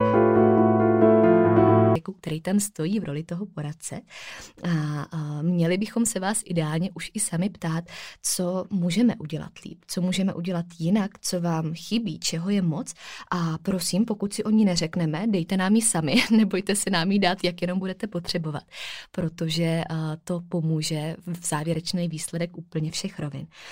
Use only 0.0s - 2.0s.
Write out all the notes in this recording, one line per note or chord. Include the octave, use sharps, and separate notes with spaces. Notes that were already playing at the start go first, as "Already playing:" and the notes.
Already playing: A2 B4 C#5
A3 F4 G4
A2 E4 F#4
A2 E4 F#4
A3 F4
A3 E4
F3 F4
A2
E4 F#4
A2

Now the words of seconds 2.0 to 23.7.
který tam stojí v roli toho poradce. A, a měli bychom se vás ideálně už i sami ptát, co můžeme udělat líp, co můžeme udělat jinak, co vám chybí, čeho je moc. A prosím, pokud si o ní neřekneme, dejte nám ji sami, nebojte se nám ji dát, jak jenom budete potřebovat, protože to pomůže v závěrečný výsledek úplně všech rovin.